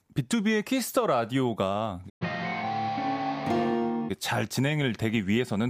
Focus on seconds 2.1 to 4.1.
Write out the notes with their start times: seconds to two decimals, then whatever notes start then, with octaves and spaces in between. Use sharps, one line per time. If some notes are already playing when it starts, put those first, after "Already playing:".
2.22 A2 F3 G3 D#5 F5
2.41 G4 C5 F#5
2.63 D2 A2 G5
2.98 A3 C#4
3.46 D#3 A#3 F4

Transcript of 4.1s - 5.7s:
잘 진행을 되기 위해서는